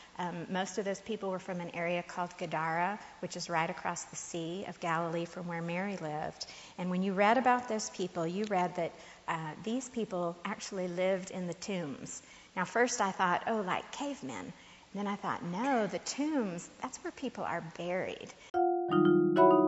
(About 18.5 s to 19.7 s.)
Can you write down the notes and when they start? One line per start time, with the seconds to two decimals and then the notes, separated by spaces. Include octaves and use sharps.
18.54 F4 F5 F#5
18.89 D#3 F#3 G3 D#4 F4
19.05 F4
19.36 E4 F#4 C#5 E5 F#5 B5
19.51 D#4